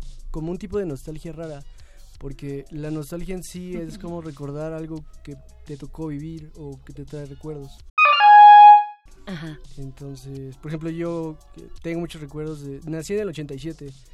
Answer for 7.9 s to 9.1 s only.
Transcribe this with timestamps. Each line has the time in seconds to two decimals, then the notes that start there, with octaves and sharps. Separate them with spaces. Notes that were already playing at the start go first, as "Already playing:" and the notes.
7.98 D#6
8.05 D5
8.13 F6
8.20 G#5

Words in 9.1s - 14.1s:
Ajá. Entonces, por ejemplo, yo tengo muchos recuerdos de... Nací en el 87,